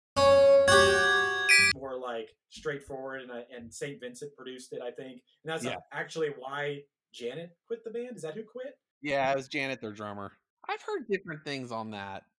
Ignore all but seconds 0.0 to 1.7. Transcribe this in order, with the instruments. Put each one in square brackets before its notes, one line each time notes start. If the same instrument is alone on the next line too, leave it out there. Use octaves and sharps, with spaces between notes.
[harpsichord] C#4
[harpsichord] F#4 G4 [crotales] G#6
[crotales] B6 D7 D#7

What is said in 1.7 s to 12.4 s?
more like straightforward, and and Saint Vincent produced it, I think, and that's Yeah. actually why Janet quit the band. Is that who quit? Yeah, it was Janet, their drummer. I've heard different things on that